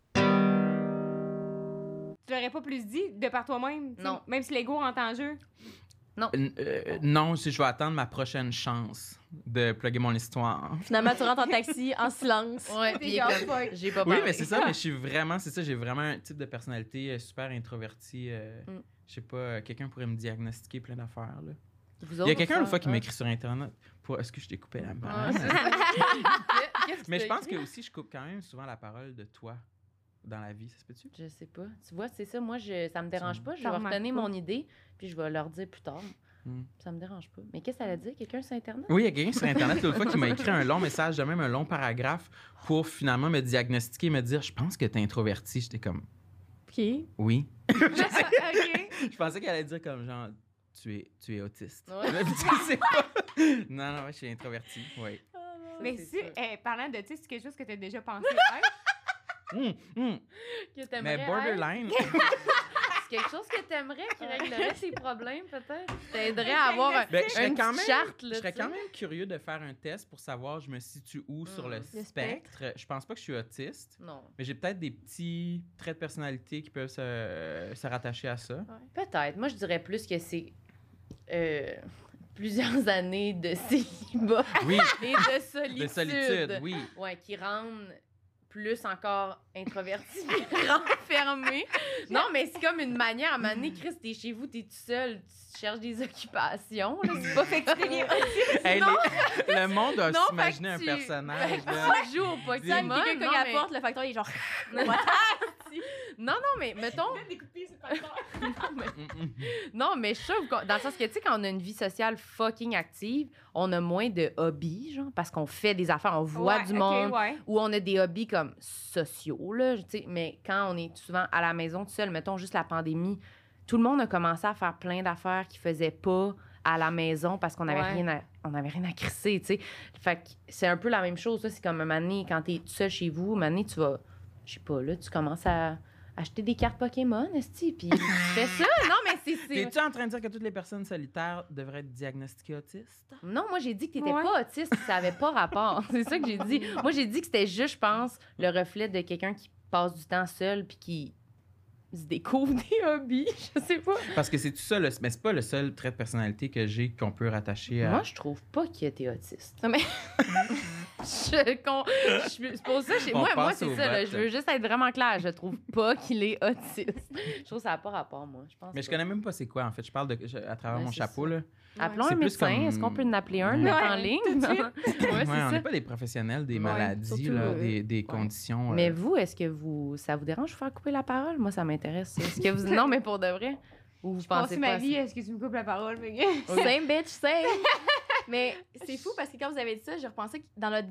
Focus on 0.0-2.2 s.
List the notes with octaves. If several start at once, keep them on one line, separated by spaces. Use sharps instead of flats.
D#3 G3 B3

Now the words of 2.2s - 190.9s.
Tu l'aurais pas plus dit de par toi-même. Non. Même si l'ego rentre en jeu. N- euh, non si je vais attendre ma prochaine chance de plugger mon histoire Finalement, tu rentres en taxi en silence. Ouais, T'es puis j'ai pas Oui, parlé. mais c'est ça, mais je suis vraiment, c'est ça, j'ai vraiment un type de personnalité euh, super introverti. euh, Mm. Je sais pas, euh, quelqu'un pourrait me diagnostiquer plein d'affaires. là. Vous Il y a quelqu'un ça, une fois qui hein? m'a écrit sur Internet pour est-ce que je t'ai coupé la Ouais, parole? ça. Que mais je pense que aussi, je coupe quand même souvent la parole de toi dans la vie, ça se peut-tu? Je sais pas. Tu vois, c'est ça. Moi, je, ça me dérange Ça- pas. Je Ça vais retenir mon idée, puis je vais leur dire plus tard. Hmm. Ça me dérange pas. Mais qu'est-ce qu'elle a dit? Quelqu'un sur Internet? Oui, il y a quelqu'un sur Internet l'autre fois qui m'a écrit un long message, de même un long paragraphe pour finalement me diagnostiquer et me dire Je pense que t'es introverti. J'étais comme OK. Oui. OK. Je pensais qu'elle allait dire comme genre Tu es, tu es autiste. Ouais. Mais tu sais pas. Non, non, je suis introverti. Oui. Mais c'est si, eh, parlant de, tu c'est quelque chose que tu as déjà pensé être. Hum, hum. Que t'aimerais Mais borderline. Quelque chose que t'aimerais qui réglerait tes problèmes, peut-être? T'aiderais à avoir un, Ben, une quand petite même, charte, là, je serais quand même curieux de faire un test pour savoir je me situe où sur Mm. le, Le spectre. Je pense pas que je suis autiste, Non. mais j'ai peut-être des petits traits de personnalité qui peuvent se, se rattacher à ça. Peut-être. Moi, je dirais plus que c'est euh, plusieurs années de célibat Oui, et de solitude. de solitude, oui. Ouais, qui rendent plus encore introverti renfermé. Non, mais c'est comme une manière à donné, Chris, t'es chez vous, t'es tout seul, tu cherches des occupations. Là, c'est pas fait que tu deviens Hey, les- le monde s'imaginer fait un tu- personnage. Tu là. joues au Pokémon. quelqu'un non, cogne à la mais- porte, le facteur il est genre. Non, non, mais mettons. non, mais, non, mais je trouve dans le sens que, tu sais, quand on a une vie sociale fucking active, on a moins de hobbies, genre, parce qu'on fait des affaires, on voit Ouais, du monde, ouais. ou on a des hobbies comme sociaux, là, tu sais, mais quand on est souvent à la maison tout seul, mettons juste la pandémie, tout le monde a commencé à faire plein d'affaires qu'ils faisaient pas à la maison parce qu'on n'avait Ouais. rien à on avait rien à crisser, tu sais. Fait que c'est un peu la même chose, ça, c'est comme un moment donné, quand t'es tout seul chez vous, un moment donné, tu vas, je sais pas, là, tu commences à acheter des cartes Pokémon, esti, puis tu fais ça. Non, mais c'est... c'est- T'es-tu en train de dire que toutes les personnes solitaires devraient être diagnostiquées autistes? Non, moi, j'ai dit que t'étais Ouais. pas autiste, ça avait pas rapport. C'est ça que j'ai dit. Moi, j'ai dit que c'était juste, je pense, le reflet de quelqu'un qui passe du temps seul puis qui se découvre des hobbies. Je sais pas. Parce que c'est tout ça, le- mais c'est pas le seul trait de personnalité que j'ai qu'on peut rattacher à. Moi, je trouve pas qu'il était autiste. Non, mais- je, con- je- c'est pour ça, On moi, c'est ça. là, je veux juste être vraiment clair. Je trouve pas qu'il est autiste. Je trouve que ça n'a pas rapport, moi. Je pense mais je connais même pas c'est quoi, en fait. Je parle de, je- à travers Ouais, mon chapeau, ça. là. Appelons un médecin. comme- Est-ce qu'on peut en appeler un, Ouais, en ligne? ouais, on n'est pas des professionnels des Ouais, maladies, là, euh, des, des conditions. euh, Mais vous, est-ce que vous, ça vous dérange de vous faire couper la parole? Moi, ça m'intéresse. Est-ce que vous, non, mais pour de vrai? Ou vous Je pensez pas ma vie, est-ce que tu me coupes la parole? Same bitch, same. mais c'est fou parce que quand vous avez dit ça, j'ai repensé que dans notre